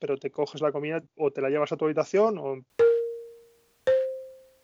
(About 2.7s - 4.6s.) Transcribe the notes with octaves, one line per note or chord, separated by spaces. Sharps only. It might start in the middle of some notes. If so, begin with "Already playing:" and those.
A#4
C5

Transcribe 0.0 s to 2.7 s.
pero te coges la comida o te la llevas a tu habitación o